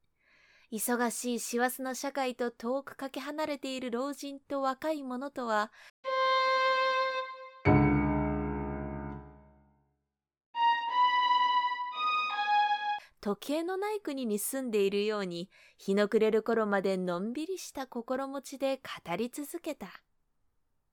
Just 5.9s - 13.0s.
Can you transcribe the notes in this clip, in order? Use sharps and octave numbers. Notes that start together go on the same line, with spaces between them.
C5
C#2 D3 C#7
A#5
B5
D#6
G#5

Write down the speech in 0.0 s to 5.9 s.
忙しい師走の社会と遠くかけ離れている老人と若い者とは、